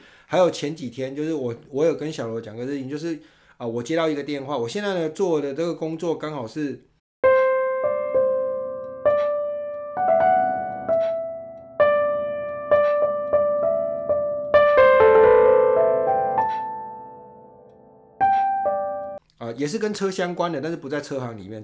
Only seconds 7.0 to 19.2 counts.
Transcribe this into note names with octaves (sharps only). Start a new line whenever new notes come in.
C5
D5
C5
D5
F#5
E5
F#5
E5
D5
D5
D5
D5
E5
D5
D5
C5
A4
A4
B4
C5
E5
G5
A5
G5
D5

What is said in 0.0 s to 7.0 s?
还有前几天，就是我我有跟小罗讲个事情，就是啊、我接到一个电话，我现在呢做的这个工作刚好是